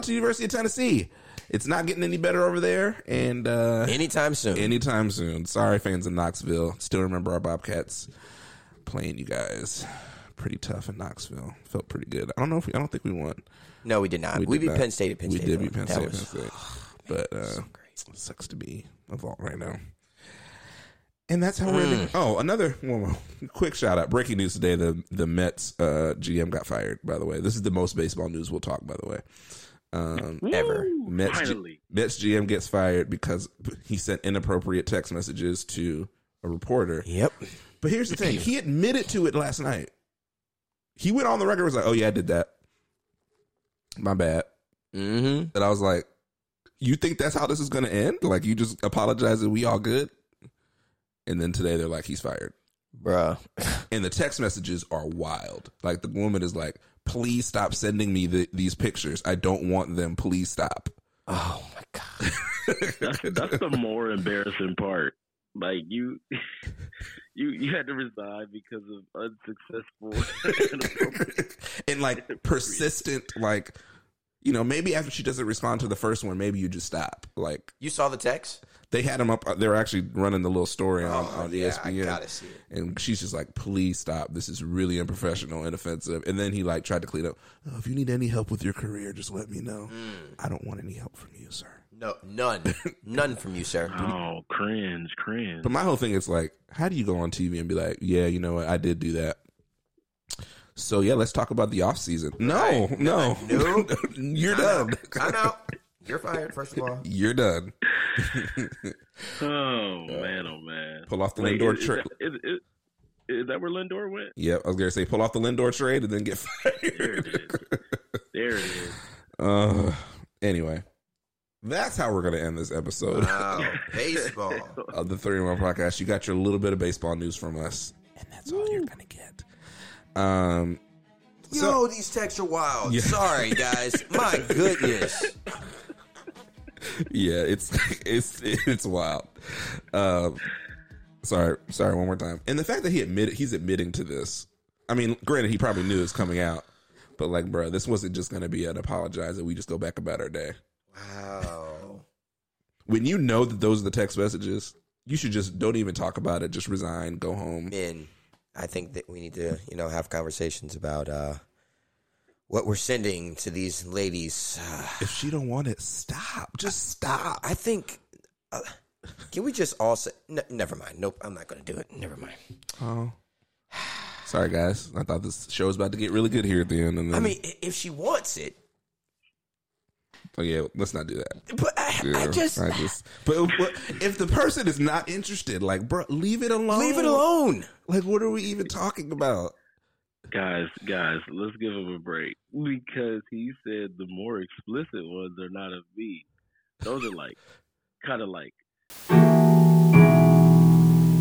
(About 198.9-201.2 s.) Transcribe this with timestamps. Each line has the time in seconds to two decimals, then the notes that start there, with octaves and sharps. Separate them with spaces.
199.09 E3 G#3 A#3 F#4 G4 A4
199.93 B1 B2 E3 G#3 D7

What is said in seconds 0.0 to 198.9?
to University of Tennessee. It's not getting any better over there, and uh, Anytime soon. anytime soon. Sorry, fans in Knoxville. Still remember our Bobcats playing you guys. Pretty tough in Knoxville. Felt pretty good. I don't know if we, I don't think we won. no, we did not. We, did beat not. Penn State at Penn we State. We did beat Penn That State. was- Penn State. But uh, great. it sucks to be a vault right now. And that's how we're. ending- Oh, another one more quick shout out. Breaking news today: the the Mets uh, GM got fired. By the way, this is the most baseball news we'll talk. By the way, um, Ever. Woo, Mets, G- Mets GM gets fired because he sent inappropriate text messages to a reporter. Yep. But here's the thing: he admitted to it last night. He went on the record was like, "Oh yeah, I did that. My bad." Mm-hmm. And I was like, "You think that's how this is going to end? Like you just apologize and we all good?" And then today they're like, "He's fired." Bruh. And the text messages are wild. Like the woman is like, "Please stop sending me the, these pictures. I don't want them. Please stop." Oh my God. That's that's the more embarrassing part. Like you, you you had to resign because of unsuccessful. and like persistent, like you know, maybe after she doesn't respond to the first one, maybe you just stop. Like You saw the text? they had him up. They were actually running the little story on, on E yeah, ESPN. I gotta see it. And she's just like, "Please stop. This is really unprofessional and offensive." And then he like tried to clean up. Oh, if you need any help with your career, just let me know. Hmm. I don't want any help from you, sir. No, none. none from you, sir. oh, cringe, cringe. But my whole thing is like, how do you go on TV and be like, "Yeah, you know what? I did do that." So yeah, let's talk about the off season. No, no, No. you're done. I'm out. You're fired, first of all. You're done. Oh man, oh man. Pull off the Wait, Lindor is, trade. Is, is, is that where Lindor went? Yep, I was gonna say pull off the Lindor trade and then get fired. There it is. There it is. uh, anyway, That's how we're going to end this episode Wow, baseball. of the 3 in 1 podcast. You got your little bit of baseball news from us, and that's all you're going to get. Um, Yo, these texts are wild. Yeah. Sorry, guys. My goodness. yeah, it's it's it's wild. Um, sorry, sorry, one more time. And the fact that he admitted he's admitting to this. I mean, granted, he probably knew it was coming out, but like, bro, this wasn't just going to be an apologize and we just go back about our day. Wow. When you know that those are the text messages, you should just don't even talk about it. Just resign, go home. Men, I think that we need to, you know, have conversations about uh, what we're sending to these ladies. If she don't want it, stop. Just stop. I think. Uh, can we just all say? N- never mind. Nope. I'm not going to do it. Never mind. Oh, sorry, guys. I thought this show was about to get really good here at the end, and then I mean, if she wants it, oh yeah, let's not do that. but I, I just I just, but, but if the person is not interested, like, bro, leave it alone. leave it alone. Like, what are we even talking about? Guys, guys, let's give him a break because he said the more explicit ones are not of me. Those are like kind of like